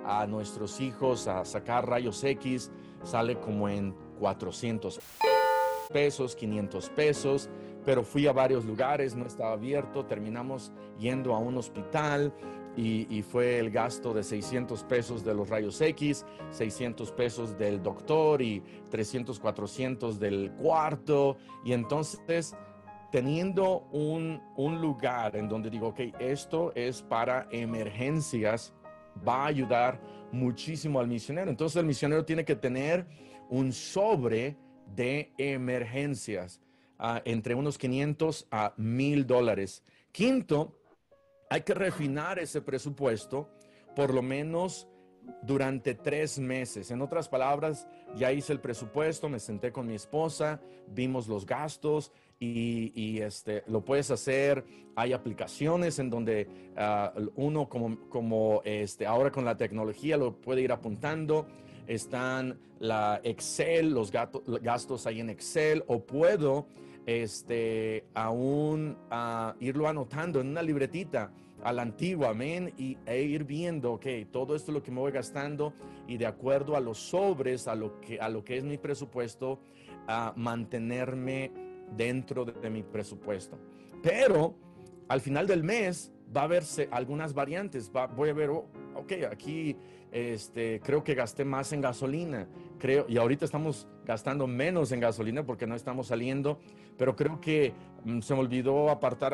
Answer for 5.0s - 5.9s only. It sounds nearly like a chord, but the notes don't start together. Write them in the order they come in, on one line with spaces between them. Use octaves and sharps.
A5 A4 C5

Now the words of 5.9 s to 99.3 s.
pesos, 500 pesos, pero fui a varios lugares, no estaba abierto, terminamos yendo a un hospital y, fue el gasto de 600 pesos de los rayos X, 600 pesos del doctor y 300, 400 del cuarto. Y entonces, teniendo un, un lugar en donde digo, ok, esto es para emergencias, va a ayudar muchísimo al misionero. Entonces el misionero tiene que tener un sobre de emergencias ah, entre unos 500 a 1000 dólares. Quinto, hay que refinar ese presupuesto por lo menos durante tres meses. En otras palabras, ya hice el presupuesto, me senté con mi esposa, vimos los gastos y, este, lo puedes hacer. Hay aplicaciones en donde ah, uno como, como este, ahora con la tecnología lo puede ir apuntando están la Excel, los gastos ahí en Excel, o puedo este, aún uh, irlo anotando en una libretita a la antigua, amén, y, e ir viendo, ok, todo esto es lo que me voy gastando y de acuerdo a los sobres, a lo que, a lo que es mi presupuesto, a mantenerme dentro de, mi presupuesto. Pero al final del mes va a haberse algunas variantes, voy a ver, oh, ok, aquí este, creo que gasté más en gasolina, creo, y ahorita estamos gastando menos en gasolina porque no estamos saliendo, pero creo que mm, se me olvidó apartar